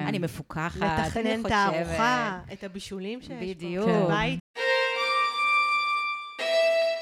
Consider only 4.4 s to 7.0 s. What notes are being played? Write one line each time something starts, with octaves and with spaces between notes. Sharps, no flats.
A#4 C5
D6
E5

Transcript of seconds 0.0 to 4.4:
אני מפוקחת, לתכנן את. הארוחה, את הבישולים שיש פה. בדיוק, כן.